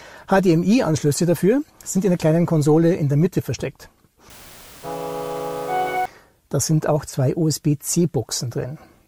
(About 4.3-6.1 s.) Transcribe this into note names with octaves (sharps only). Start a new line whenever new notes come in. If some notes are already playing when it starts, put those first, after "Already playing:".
C#3 E3
F#4 F#5